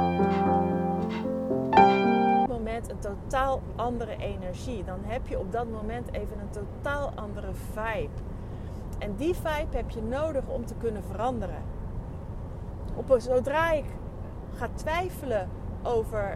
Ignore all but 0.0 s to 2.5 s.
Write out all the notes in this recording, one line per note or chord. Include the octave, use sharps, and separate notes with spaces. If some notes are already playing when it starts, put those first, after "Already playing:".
Already playing: F2 G5
G3
F2
F2
A3
C4
C3
A5
G3 G5
A#3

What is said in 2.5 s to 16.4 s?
moment een totaal andere energie. Dan heb je op dat moment even een totaal andere vibe. En die vibe heb je nodig om te kunnen veranderen. Op, zodra ik ga twijfelen over